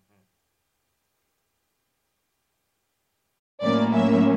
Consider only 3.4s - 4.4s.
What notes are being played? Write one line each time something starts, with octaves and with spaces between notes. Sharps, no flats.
A2 F#3 A#3 C#4 D5
E5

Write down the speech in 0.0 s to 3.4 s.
ん